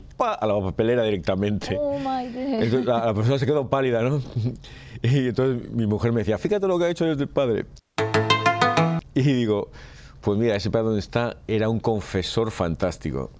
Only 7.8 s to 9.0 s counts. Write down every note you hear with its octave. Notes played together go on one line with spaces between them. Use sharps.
A2
A2
C5
F4
B3
E3